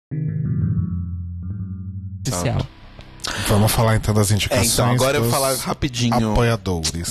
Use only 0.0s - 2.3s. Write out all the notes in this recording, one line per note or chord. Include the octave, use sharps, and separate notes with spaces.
C3 D#3
G#2 C3
F#2 A#2
F2 G#2
F2
F#2
G#2
F#2